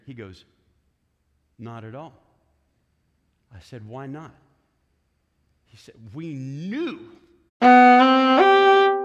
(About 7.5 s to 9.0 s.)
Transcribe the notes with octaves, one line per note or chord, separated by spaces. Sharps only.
B3
C4
G4